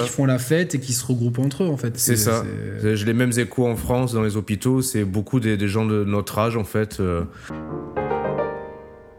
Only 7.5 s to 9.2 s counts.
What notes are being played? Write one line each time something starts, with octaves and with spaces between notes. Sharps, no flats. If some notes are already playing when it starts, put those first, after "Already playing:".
Already playing: D#2
D3 F3
D2 G#4 C5
G4 A#4
D3 G3 C5 D#5
A#4 D5